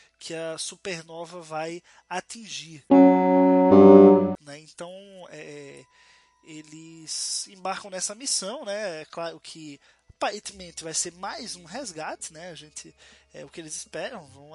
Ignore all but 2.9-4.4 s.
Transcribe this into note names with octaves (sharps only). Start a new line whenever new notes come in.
F#3 C#4
G2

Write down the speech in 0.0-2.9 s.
que a supernova vai atingir,